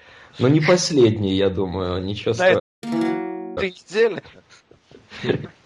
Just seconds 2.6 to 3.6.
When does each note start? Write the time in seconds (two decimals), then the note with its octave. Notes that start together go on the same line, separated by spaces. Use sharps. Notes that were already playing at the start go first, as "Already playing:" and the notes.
2.83 A#3
2.92 E3
3.01 F#3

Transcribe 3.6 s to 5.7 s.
этой неделе.